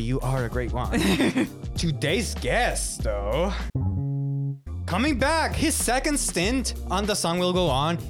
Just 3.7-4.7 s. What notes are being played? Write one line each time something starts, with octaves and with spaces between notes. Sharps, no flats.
C3
F#2
G2
F#2
C#3